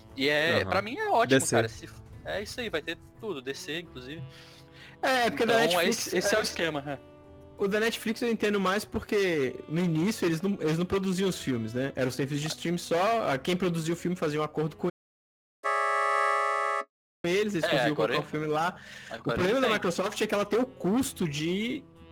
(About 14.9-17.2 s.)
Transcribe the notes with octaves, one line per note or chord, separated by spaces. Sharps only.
G#4 C#5 D5 E5